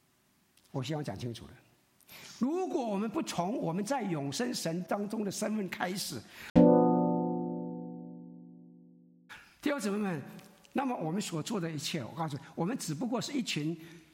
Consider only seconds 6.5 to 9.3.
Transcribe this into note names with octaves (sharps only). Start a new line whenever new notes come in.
F3 B3 D4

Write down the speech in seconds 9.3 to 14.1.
弟兄姊妹们，那么我们所做的一切，我告诉你，我们只不过是一群